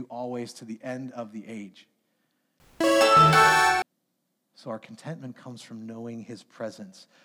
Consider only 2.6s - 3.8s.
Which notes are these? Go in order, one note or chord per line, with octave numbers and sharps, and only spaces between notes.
E4 C#5
A4 E6
D#2
F#4 G5 A5 C#6